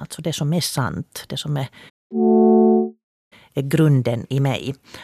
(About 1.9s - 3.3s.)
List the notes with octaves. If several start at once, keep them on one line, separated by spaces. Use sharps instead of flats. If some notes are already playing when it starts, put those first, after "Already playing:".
A3 F#4